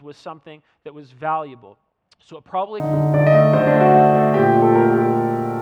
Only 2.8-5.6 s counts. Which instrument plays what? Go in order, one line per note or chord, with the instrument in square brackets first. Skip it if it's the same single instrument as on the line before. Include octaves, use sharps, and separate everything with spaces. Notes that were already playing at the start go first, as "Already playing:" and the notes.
Already playing: [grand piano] D3 D#4
D3
D3 D5
D#5
A3
D3 C5
D4
A3
F#4
A3
A3
A#2 G4
A#2
A4
A3 A#4
G4
A#2
G4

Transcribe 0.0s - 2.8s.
was something that was valuable. So it probably